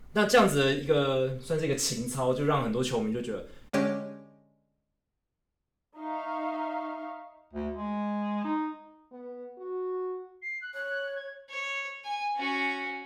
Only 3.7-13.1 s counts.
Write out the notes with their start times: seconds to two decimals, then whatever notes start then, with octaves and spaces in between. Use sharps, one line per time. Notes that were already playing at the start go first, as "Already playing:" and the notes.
3.73 D3 G#3 C#4 G4 C#5
5.97 D#4 E5 F5 C#6
7.53 D2
7.75 G#3
8.44 D#4
9.12 B3
9.58 F#4
10.42 C7
10.61 F#6
10.74 C#5 F#6
11.15 G#6
11.50 C#5
12.04 G#5
12.36 C#4 F#4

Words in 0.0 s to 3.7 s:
那这样子的一个算是一个情操，就让很多球迷就觉得，